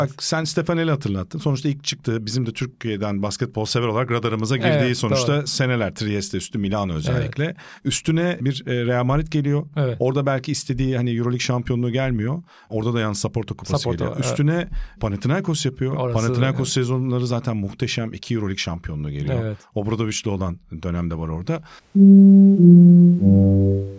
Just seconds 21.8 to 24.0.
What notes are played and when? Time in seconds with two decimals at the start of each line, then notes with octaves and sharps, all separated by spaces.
21.95 G3
22.57 F3
23.20 G2